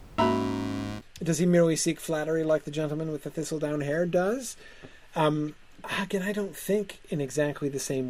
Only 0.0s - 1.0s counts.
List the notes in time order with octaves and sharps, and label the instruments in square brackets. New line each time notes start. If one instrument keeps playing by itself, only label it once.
[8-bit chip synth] G#2 [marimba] A#3 F#4 [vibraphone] C#4 [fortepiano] E5 A#5 B5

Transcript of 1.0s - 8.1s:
does he merely seek flattery like the gentleman with the thistledown hair does? Um, again, I don't think in exactly the same